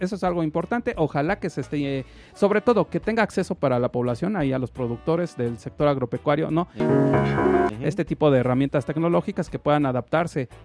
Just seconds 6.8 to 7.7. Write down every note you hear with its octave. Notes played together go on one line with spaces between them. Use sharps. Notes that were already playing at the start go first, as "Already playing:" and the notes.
Already playing: D#3 A#3 F#4
C#3
C#2
C#2
F#4
F4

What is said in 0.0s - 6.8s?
Eso es algo importante. Ojalá que se esté, sobre todo, que tenga acceso para la población, ahí a los productores del sector agropecuario, ¿no?